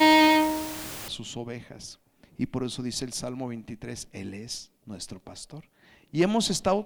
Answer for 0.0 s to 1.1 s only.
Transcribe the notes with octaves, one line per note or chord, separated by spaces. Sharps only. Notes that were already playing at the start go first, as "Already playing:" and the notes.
Already playing: D#4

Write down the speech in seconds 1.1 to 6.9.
sus ovejas. Y por eso dice el Salmo 23, Él es nuestro pastor. Y hemos estado